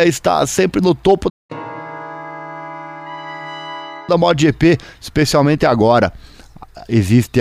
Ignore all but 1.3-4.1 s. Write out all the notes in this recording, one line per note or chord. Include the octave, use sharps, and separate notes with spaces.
D#3 D4 E4 G#4
B5